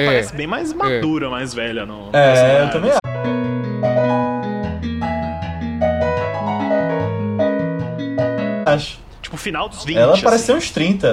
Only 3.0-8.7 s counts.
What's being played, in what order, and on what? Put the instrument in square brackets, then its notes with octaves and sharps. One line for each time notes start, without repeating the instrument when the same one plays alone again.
[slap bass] B2 [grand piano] C#5 E5
[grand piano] B4
[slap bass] B3 [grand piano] A#4 C#5
[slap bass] B2
G#3
[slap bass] B2 [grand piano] D#5 F#5
[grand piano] B4 D#5
[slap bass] B3
[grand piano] G#5 B5
[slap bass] B2
G#3
E2
A#3
[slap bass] E2 [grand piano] E5 G#5
[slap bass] D#3
E2
A#3
[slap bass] E2 [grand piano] D#5 F#5
[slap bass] D#3 [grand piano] B4 D#5
[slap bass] G#2 [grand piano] C#5 E5
[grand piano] G#5 B5
[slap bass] G#3
[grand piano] F#5 A#5
[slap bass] C#4 [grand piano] E5 G#5
[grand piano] B4 D#5
[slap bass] E3
[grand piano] A#4 C#5
[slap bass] G#2
G#3
[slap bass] C#4 [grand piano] B4 D#5
[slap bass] E3
A#2
C#4
[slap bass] A#2 [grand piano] B4 D#5
[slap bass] G#3 [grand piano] C#5 E5